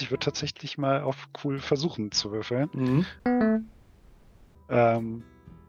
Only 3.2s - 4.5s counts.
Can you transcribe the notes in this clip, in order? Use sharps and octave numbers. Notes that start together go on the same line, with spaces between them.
B3
A3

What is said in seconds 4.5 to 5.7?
ähm,